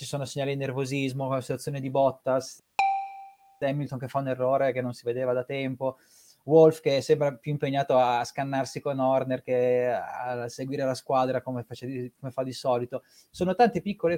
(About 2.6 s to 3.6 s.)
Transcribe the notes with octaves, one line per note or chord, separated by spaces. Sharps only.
G5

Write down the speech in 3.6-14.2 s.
Hamilton che fa un errore che non si vedeva da tempo, Wolf che sembra più impegnato a scannarsi con Horner che a seguire la squadra come, di, come fa di solito. Sono tante piccole